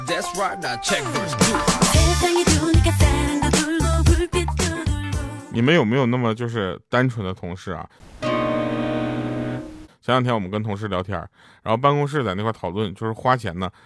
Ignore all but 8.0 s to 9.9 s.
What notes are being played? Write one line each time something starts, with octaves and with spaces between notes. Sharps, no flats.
B2 F3 A#3 D4 D#4 C#5 D#5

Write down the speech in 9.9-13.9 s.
前两天我们跟同事聊天，然后办公室在那块讨论，就是花钱呢